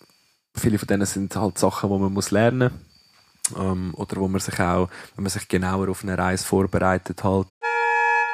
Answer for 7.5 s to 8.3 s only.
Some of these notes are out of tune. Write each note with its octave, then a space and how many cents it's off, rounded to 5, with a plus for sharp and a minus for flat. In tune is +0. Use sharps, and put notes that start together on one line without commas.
A#4 +10 G#5 +45